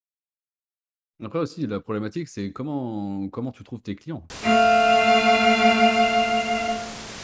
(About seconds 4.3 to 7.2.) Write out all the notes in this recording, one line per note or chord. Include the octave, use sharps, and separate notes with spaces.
A3 F5